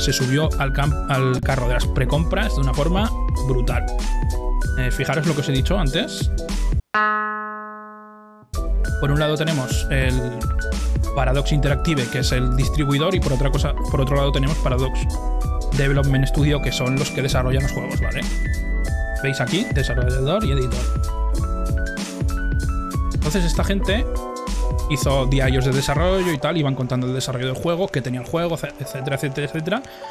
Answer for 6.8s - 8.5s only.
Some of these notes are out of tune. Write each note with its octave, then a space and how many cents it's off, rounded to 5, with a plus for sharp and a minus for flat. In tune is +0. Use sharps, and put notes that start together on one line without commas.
G#3 +35